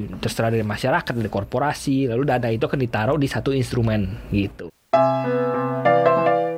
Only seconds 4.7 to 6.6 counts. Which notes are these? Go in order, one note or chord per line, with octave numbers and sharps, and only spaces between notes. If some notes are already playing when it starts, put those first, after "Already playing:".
C3 E5 G#5
B3
C3
E3 D5 F5
C5 E5
E3
D5 F5